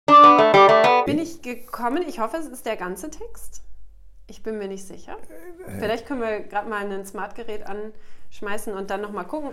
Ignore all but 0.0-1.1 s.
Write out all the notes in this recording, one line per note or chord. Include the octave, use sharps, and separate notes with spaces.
D4
B3
A3
G3
A3
B3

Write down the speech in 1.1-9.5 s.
bin ich gekommen. Ich hoffe, es ist der ganze Text. Ich bin mir nicht sicher. Vielleicht können wir gerade mal ein Smartgerät anschmeißen und dann nochmal gucken.